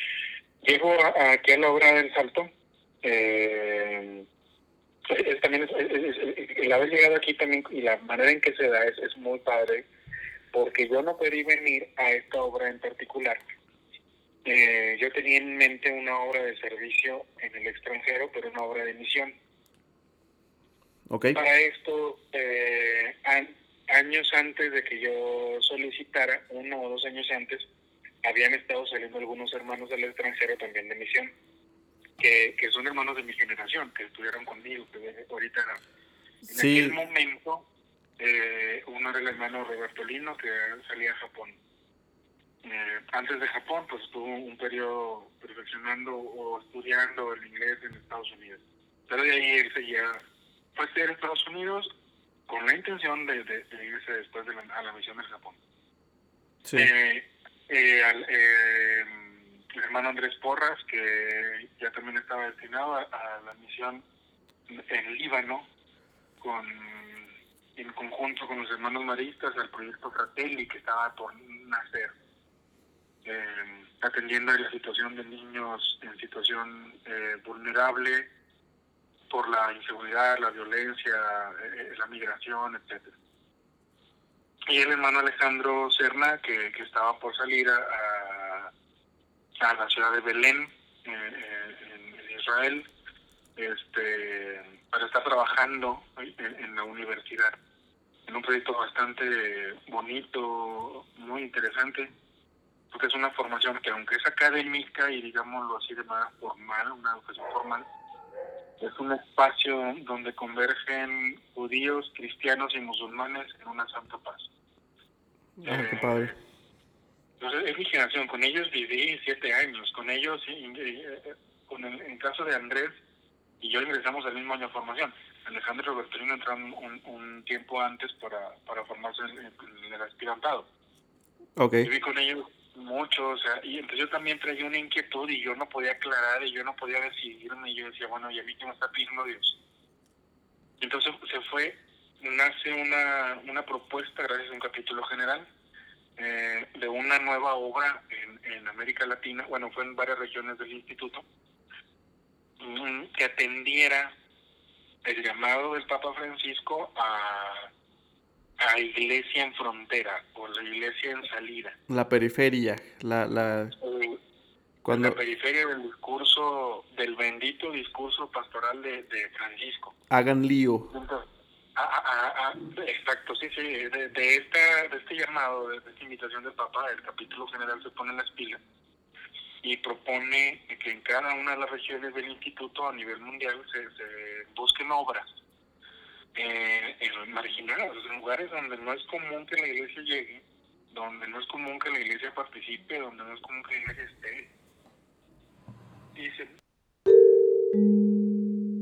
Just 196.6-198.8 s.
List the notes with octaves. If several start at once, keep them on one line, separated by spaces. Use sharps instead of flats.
G4 A4 A#4
G#3